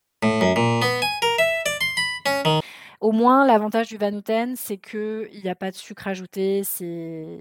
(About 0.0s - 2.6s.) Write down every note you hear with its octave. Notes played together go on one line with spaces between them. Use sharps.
A2
F#2
A#2
B3
G#5
A#4
E5
D5
C6
B5
C#4
D#3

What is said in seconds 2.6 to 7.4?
Au moins, l'avantage du Vanouten, c'est que il n'y a pas de sucre ajouté, c'est